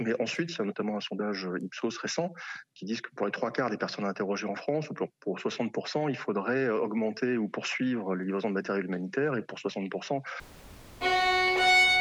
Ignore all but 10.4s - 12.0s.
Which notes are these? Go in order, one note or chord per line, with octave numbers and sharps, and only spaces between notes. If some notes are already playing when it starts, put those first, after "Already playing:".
F#4
F#5